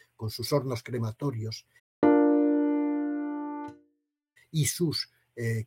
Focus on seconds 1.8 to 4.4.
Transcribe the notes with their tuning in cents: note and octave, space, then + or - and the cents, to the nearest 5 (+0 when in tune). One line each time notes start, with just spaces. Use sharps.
D4 +0 F4 +0 A#4 +0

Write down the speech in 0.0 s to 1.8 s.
con sus hornos crematorios